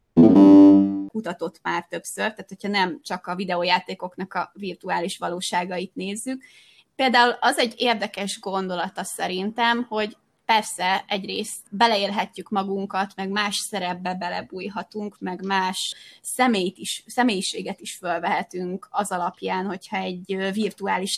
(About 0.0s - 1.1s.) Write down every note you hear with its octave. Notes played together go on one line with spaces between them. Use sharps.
E2
A2
F#2
G2